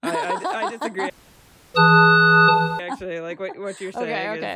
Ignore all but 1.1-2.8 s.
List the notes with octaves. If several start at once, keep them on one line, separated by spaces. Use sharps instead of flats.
E3 G#4 A5 D#6 F#6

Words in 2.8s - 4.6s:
Actually, like what what you're saying. Okay, okay.